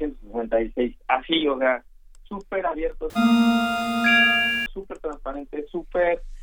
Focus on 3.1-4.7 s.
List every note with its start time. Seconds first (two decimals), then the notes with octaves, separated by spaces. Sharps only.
3.15 A3 A#3 F5 D#6
4.04 G#6 D7 F7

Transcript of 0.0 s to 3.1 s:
166. Así, o sea, súper abierto,